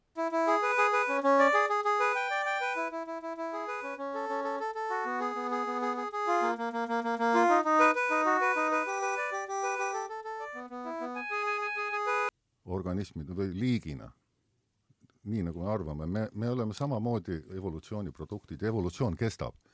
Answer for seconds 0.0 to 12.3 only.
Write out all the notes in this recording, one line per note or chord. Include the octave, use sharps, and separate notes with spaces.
E4
E4
G#4
B4
G#4
B4
C#4
C#4
D5
G#4
G#4
G#4
B4
G5
D5
G5
B4
E4
E4
E4
E4
E4
G#4
B4
C#4
C#4
A4
C#4
A4
A4
A4
F#4
B3
G#4
B3
G#4
B3
G#4
G#4
G#4
F4
A#3
A#3
A#3
A#3
A#3
A#3
F4
D#4
D#4
B4
B4
D#4
F#4
B4
D#4
B4
G4
B4
D5
G4
G4
B4
G4
A4
A4
A4
D5
B3
B3
E4
B3
G#5
G#4
G#5
G#5
G#4
G#4
B4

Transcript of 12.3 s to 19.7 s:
organismid või liigina, nii nagu me arvame, me, me oleme samamoodi evolutsiooni produktid, evolutsioon kestab,